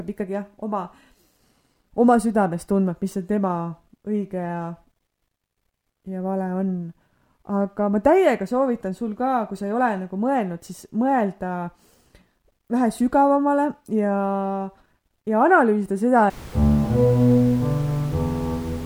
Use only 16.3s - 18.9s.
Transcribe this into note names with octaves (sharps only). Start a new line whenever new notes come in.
D2
B2 B3
D3
E2